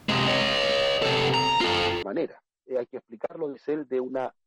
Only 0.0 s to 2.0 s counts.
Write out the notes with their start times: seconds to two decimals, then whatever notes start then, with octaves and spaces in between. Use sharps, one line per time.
0.09 C3 G#3
0.27 C#5 D#5
1.03 C3 A4
1.34 A#5
1.61 F4 A4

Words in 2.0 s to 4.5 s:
manera. Eh, hay que explicarlo, dice de una